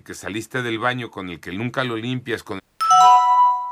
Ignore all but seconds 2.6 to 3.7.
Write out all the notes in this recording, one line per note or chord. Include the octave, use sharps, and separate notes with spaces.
E6
F#5
B5